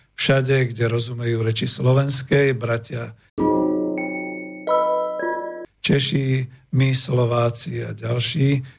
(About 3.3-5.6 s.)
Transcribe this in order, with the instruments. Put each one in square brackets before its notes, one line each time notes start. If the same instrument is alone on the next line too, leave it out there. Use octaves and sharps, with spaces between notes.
[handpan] F#3 C4 D#4 [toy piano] F4 G#4
[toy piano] G5 [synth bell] C#7
[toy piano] B4 [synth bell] D#5 B5 E6
[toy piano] F4 D5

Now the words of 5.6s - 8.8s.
Češi, my, Slováci a ďalší,